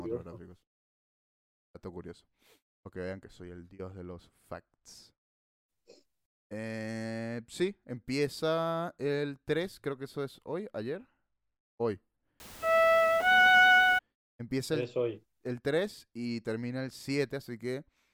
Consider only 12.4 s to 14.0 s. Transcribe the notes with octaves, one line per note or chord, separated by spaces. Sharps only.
E5
F#5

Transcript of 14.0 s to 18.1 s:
Empieza el, hoy. el 3 y termina el 7, así que